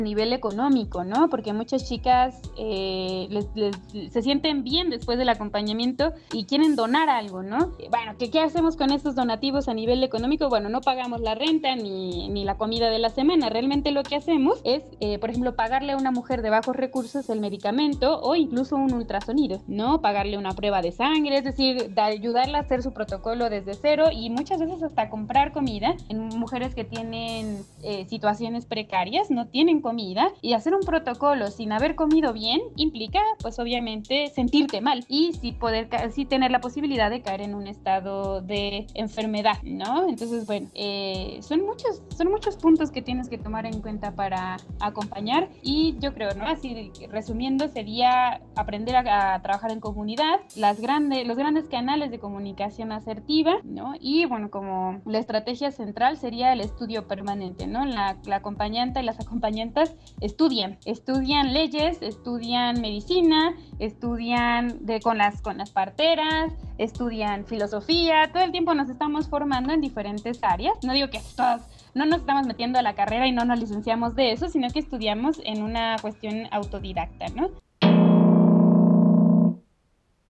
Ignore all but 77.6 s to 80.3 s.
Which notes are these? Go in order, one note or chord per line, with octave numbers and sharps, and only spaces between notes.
F3 G#3 A#3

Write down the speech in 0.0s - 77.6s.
nivel económico, ¿no? Porque muchas chicas eh, se sienten bien después de la acompañamiento y quieren donar algo, ¿no? Bueno, ¿qué, ¿qué hacemos con estos donativos a nivel económico? Bueno, no pagamos la renta ni, ni la comida de la semana. Realmente lo que hacemos es, eh, por ejemplo, pagarle a una mujer de bajos recursos el medicamento o incluso un ultrasonido, ¿no? Pagarle una prueba de sangre, es decir, de ayudarla a hacer su protocolo desde cero y muchas veces hasta comprar comida en mujeres que tienen eh, situaciones precarias, no tienen comida y hacer un protocolo sin haber comido bien implica, pues obviamente, sentirte mal. Y sí poder, sí tener la posibilidad de caer en un estado de enfermedad, ¿no? Entonces, bueno, eh, son muchos, son muchos puntos que tienes que tomar en cuenta para acompañar y yo creo, ¿no? Así resumiendo, sería aprender a, trabajar en comunidad, las grandes, los grandes canales de comunicación asertiva, ¿no? Y bueno, como la estrategia central sería el estudio permanente, ¿no? La, la acompañante y las acompañantes estudian, estudian leyes, estudian medicina, estudian de, con las, con las parteras, estudian filosofía, todo el tiempo nos estamos formando en diferentes áreas. No digo que todas no nos estamos metiendo a la carrera y no nos licenciamos de eso, sino que estudiamos en una cuestión autodidacta, ¿no?